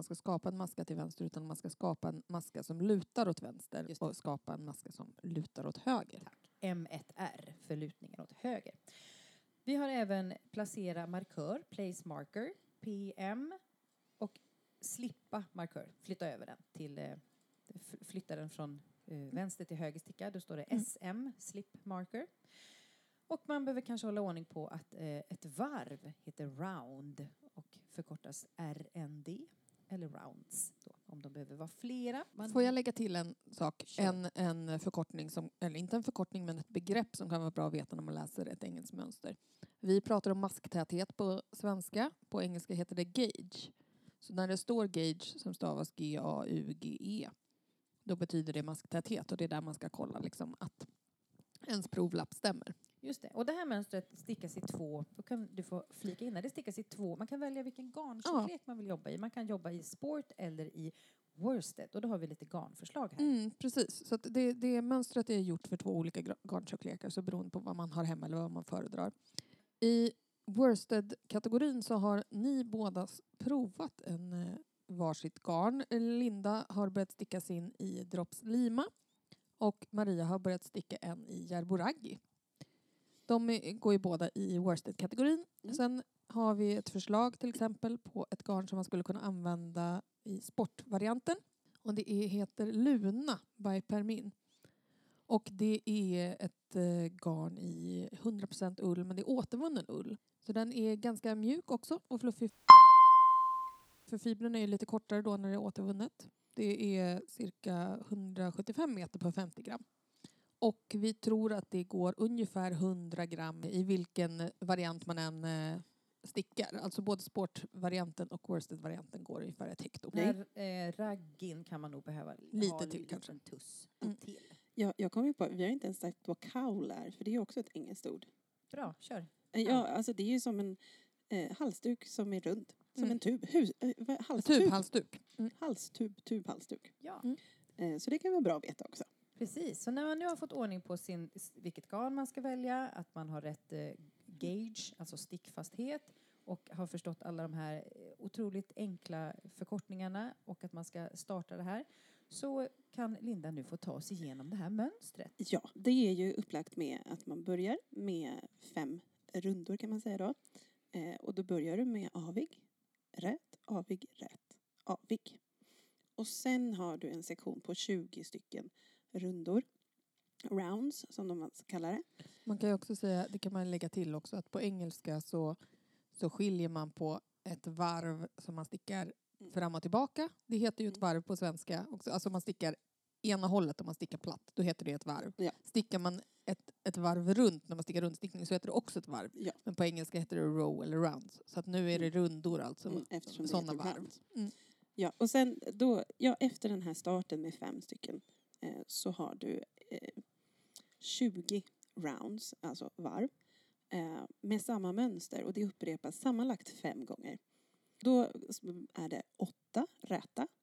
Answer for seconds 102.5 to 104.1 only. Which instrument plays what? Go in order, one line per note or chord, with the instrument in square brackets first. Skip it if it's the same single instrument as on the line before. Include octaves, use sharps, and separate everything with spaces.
[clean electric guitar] C6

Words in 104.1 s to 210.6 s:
för fibrerna är lite kortare då när det är återvunnet. Det är cirka 175 meter på 50 gram. Och vi tror att det går ungefär 100 gram i vilken variant man än eh, stickar. Alltså både sportvarianten och worsted-varianten går ungefär ett hekto. Den här eh, raggin kan man nog behöva Lite ha till en kanske. tuss Mm. till. Jag, jag kom ju på, vi har inte ens sagt vad kaul är, för det är också ett engelskt ord. Bra, kör. Eh, Ja, alltså det är ju som en eh, halsduk som är rund. Som Mm. en tub. Hus, eh, halstub. Tubhalsduk. Mm. Halstub, tubhalsduk. Ja. Mm. Eh, så det kan vara bra att veta också. Precis, så när man nu har fått ordning på sin, vilket garn man ska välja, att man har rätt eh, gauge, alltså stickfasthet och har förstått alla de här eh, otroligt enkla förkortningarna och att man ska starta det här så kan Linda nu få ta sig igenom det här mönstret. Ja, det är ju upplagt med att man börjar med fem rundor kan man säga då. Eh, och då börjar du med avig, rät, avig, rät, avig. Och sen har du en sektion på 20 stycken rundor. Rounds som de kallar det. Man kan ju också säga, det kan man lägga till också, att på engelska så, så skiljer man på ett varv som man stickar Mm. fram och tillbaka. Det heter ju ett varv på svenska också. Alltså man stickar ena hållet om man stickar platt, då heter det ett varv. Ja. Stickar man ett, ett varv runt när man stickar rundstickning så heter det också ett varv. Ja. Men på engelska heter det row eller rounds. Så att nu är det rundor alltså. Mm, eftersom sådana varv. Mm. Ja, och sen då, ja, efter den här starten med fem stycken så har du eh, 20 rounds, alltså varv, eh, med samma mönster och det upprepas sammanlagt fem gånger. Då är det åtta räta,